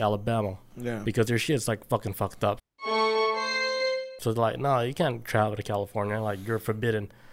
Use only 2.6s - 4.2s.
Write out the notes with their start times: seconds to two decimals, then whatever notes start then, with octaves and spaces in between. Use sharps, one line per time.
2.84 A3 A4 C#6
3.36 C5 C7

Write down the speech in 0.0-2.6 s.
Alabama yeah, because their shit's like fucking fucked up.